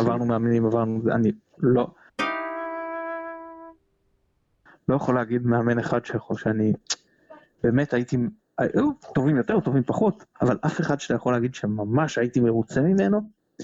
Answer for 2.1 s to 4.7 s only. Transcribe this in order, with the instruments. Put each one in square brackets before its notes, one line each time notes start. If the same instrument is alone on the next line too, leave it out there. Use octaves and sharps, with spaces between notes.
[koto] D#4 G4 F5 [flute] E4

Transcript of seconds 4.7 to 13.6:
לא יכול להגיד מאמן אחד שיכול, שאני באמת הייתי, היו טובים יותר, טובים פחות, אבל אף אחד שאתה יכול להגיד שממש הייתי מרוצה ממנו,